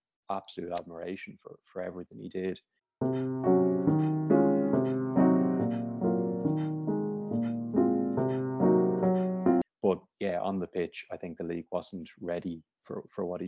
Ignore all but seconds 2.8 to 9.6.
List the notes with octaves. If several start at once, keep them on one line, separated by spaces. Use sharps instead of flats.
C3
F#3 C#4 F#4
D#3
G#3 C#4 F4
C3
F#3 C4 D#4 F#4
A#2
F#3 A#3 F4
D#3
G#3 D#4
A#2
G#3 C4 F4
C3
F#3 A#3 D#4 F#4
F#3
C4 F4